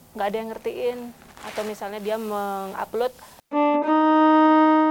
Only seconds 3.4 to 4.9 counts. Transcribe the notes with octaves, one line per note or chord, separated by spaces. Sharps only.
D4
D#4